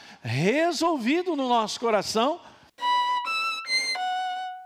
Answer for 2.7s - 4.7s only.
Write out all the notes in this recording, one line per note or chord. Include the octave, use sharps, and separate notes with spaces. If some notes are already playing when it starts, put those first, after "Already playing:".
B5
E6
C7
F#5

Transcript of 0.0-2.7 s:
resolvido no nosso coração,